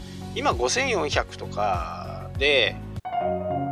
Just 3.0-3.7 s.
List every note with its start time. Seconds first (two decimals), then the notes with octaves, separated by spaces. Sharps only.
3.05 F#5
3.13 F5
3.21 F#2 D#5
3.40 D#5
3.50 C#3 F3 F5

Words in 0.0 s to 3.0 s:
今5400とかで